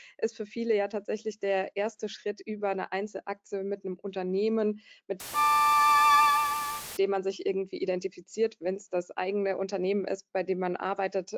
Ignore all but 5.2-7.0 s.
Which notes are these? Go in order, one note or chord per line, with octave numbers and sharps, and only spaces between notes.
A5 D6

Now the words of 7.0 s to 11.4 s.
dem man sich irgendwie identifiziert, wenn es das eigene Unternehmen ist, bei dem man arbeitet,